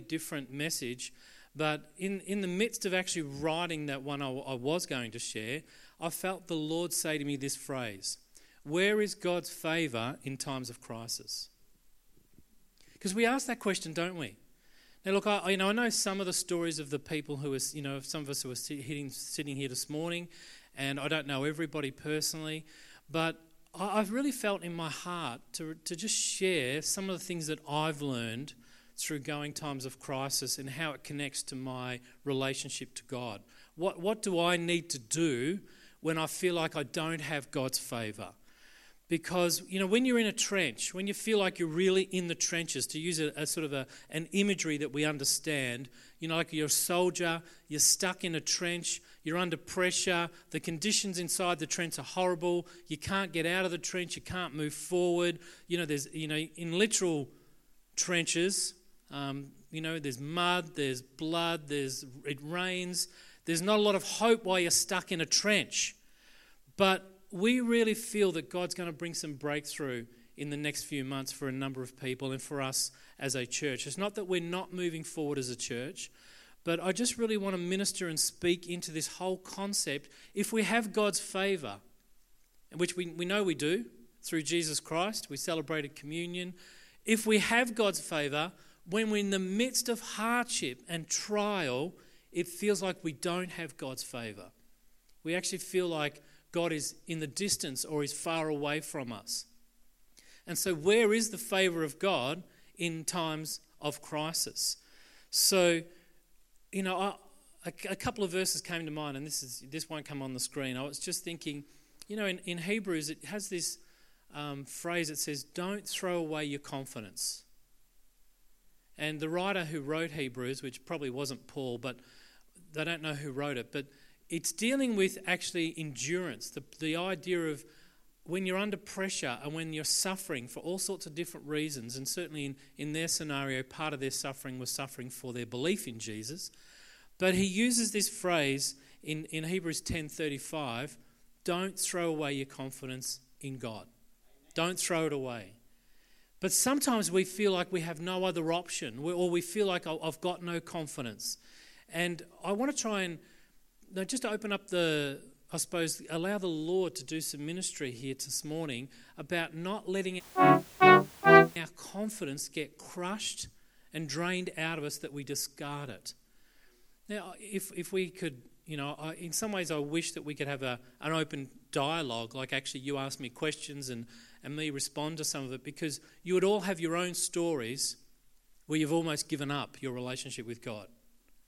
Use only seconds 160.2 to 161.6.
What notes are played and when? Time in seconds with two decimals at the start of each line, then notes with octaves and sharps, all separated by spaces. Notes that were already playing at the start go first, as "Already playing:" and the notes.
160.38 D3 F#3 C#4 E4 F#4
160.82 D3 G3 A#3 F#4
161.26 E3 B3 E4 G4